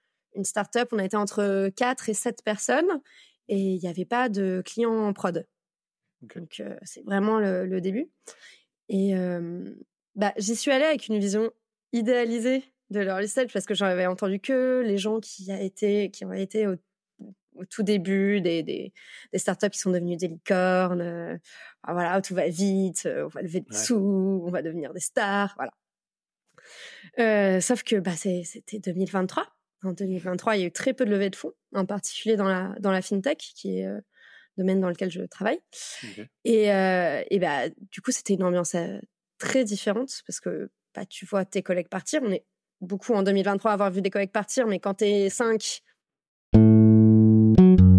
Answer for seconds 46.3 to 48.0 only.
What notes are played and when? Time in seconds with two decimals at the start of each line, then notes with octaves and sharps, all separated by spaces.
46.54 A2
47.58 F#3
47.78 F#2